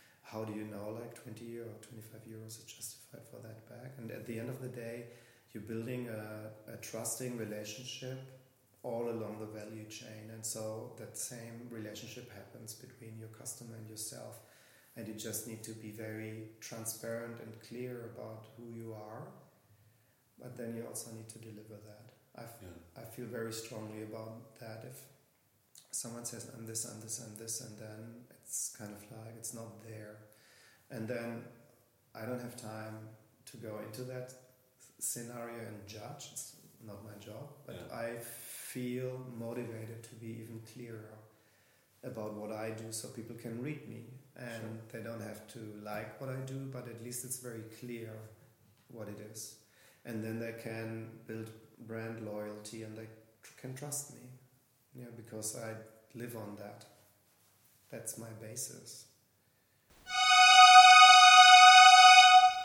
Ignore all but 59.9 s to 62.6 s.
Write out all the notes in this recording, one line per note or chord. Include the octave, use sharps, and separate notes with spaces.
F#5 D#6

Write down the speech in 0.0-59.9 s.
How do you know like 20 or 25 euros is justified for that bag? And at the end of the day, you're building a, a trusting relationship all along the value chain. And so that same relationship happens between your customer and yourself. And you just need to be very transparent and clear about who you are. But then you also need to deliver that. I, f- Yeah. I feel very strongly about that. If someone says i'm this i'm this i'm this and then it's kind of like it's not there. And then i don't have time to go into that scenario and judge. It's not my job. But Yeah. i feel motivated to be even clearer about what i do so people can read me. And they don't have to like what i do but at least it's very clear what it is. And then they can build brand loyalty and they tr- can trust me. Yeah because i live on that. That's my basis.